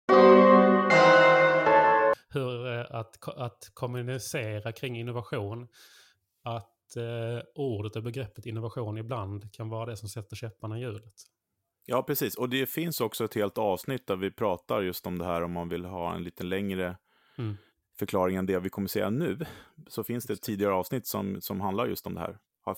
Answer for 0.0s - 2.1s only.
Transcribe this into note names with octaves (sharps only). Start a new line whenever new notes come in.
G3 B3 D4 F#4 C5 D#6
D#3 E3 C4 C5 F#5 C7
A4 C#5 A5 C6